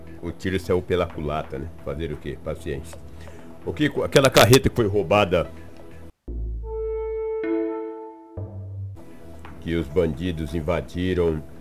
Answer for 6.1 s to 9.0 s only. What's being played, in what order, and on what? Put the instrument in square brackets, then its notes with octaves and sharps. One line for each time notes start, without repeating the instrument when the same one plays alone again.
[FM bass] A1
[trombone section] A4
[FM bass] E4
G2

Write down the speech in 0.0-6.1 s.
o tiro saiu pela culata, né? Fazer o quê? Paciência. O que, aquela carreta que foi roubada,